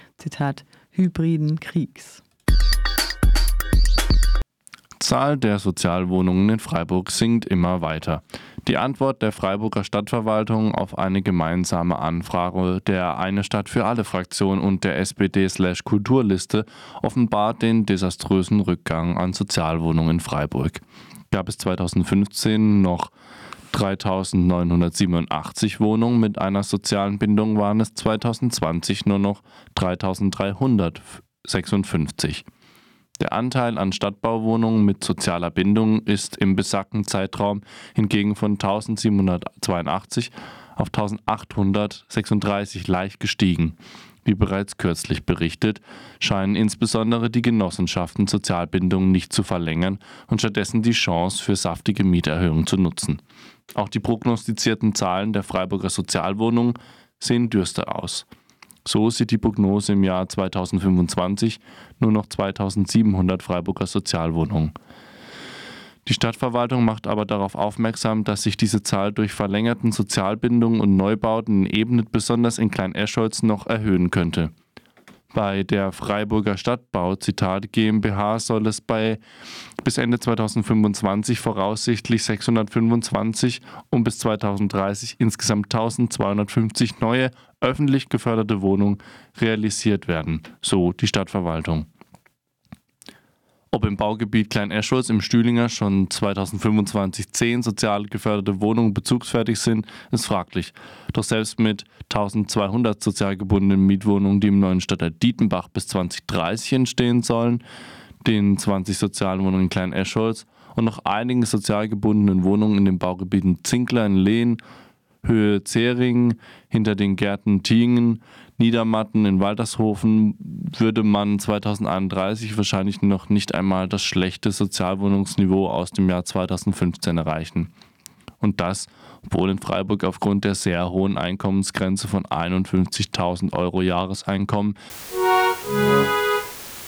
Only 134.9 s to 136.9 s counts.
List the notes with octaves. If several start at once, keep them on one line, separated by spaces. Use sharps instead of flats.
F#4 A#4
F#2 C#3 G#3 G#4 B4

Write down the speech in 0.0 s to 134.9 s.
Zitat, hybriden Kriegs. Zahl der Sozialwohnungen in Freiburg sinkt immer weiter. Die Antwort der Freiburger Stadtverwaltung auf eine gemeinsame Anfrage der Eine Stadt für alle Fraktion und der SPD-Kulturliste offenbart den desaströsen Rückgang an Sozialwohnungen in Freiburg. Gab es 2015 noch 3987 Wohnungen mit einer sozialen Bindung waren es 2020 nur noch 3356. Der Anteil an Stadtbauwohnungen mit sozialer Bindung ist im besagten Zeitraum hingegen von 1782 auf 1836 leicht gestiegen. Wie bereits kürzlich berichtet, scheinen insbesondere die Genossenschaften Sozialbindungen nicht zu verlängern und stattdessen die Chance für saftige Mieterhöhungen zu nutzen. Auch die prognostizierten Zahlen der Freiburger Sozialwohnungen sehen dürster aus. So sieht die Prognose im Jahr 2025 nur noch 2700 Freiburger Sozialwohnungen. Die Stadtverwaltung macht aber darauf aufmerksam, dass sich diese Zahl durch verlängerten Sozialbindungen und Neubauten in Ebnet besonders in Klein-Escholz noch erhöhen könnte. Bei der Freiburger Stadtbau, Zitat GmbH, soll es bei bis Ende 2025 voraussichtlich 625 und bis 2030 insgesamt 1250 neue öffentlich geförderte Wohnungen realisiert werden, so die Stadtverwaltung. Ob im Baugebiet Klein-Escholz im Stühlinger schon 2025 zehn sozial geförderte Wohnungen bezugsfertig sind, ist fraglich. Doch selbst mit 1200 sozial gebundenen Mietwohnungen, die im neuen Stadtteil Dietenbach bis 2030 entstehen sollen, den 20 Sozialwohnungen in Klein-Escholz und noch einigen sozial gebundenen Wohnungen in den Baugebieten Zinkler in Lehn, Höhe Zering, hinter den Gärten Tingen, Niedermatten in Waltershofen würde man 2031 wahrscheinlich noch nicht einmal das schlechte Sozialwohnungsniveau aus dem Jahr 2015 erreichen. Und das, obwohl in Freiburg aufgrund der sehr hohen Einkommensgrenze von 51.000 Euro Jahreseinkommen,